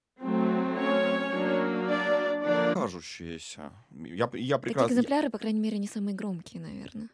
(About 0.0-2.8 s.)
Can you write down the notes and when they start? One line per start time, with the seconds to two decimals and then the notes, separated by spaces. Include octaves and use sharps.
0.21 F#3 A3 C4
0.77 C#4 C#5
1.32 F#3 A#3 D4
1.87 D4 D5
2.42 D3 F3 A#3 D4 D5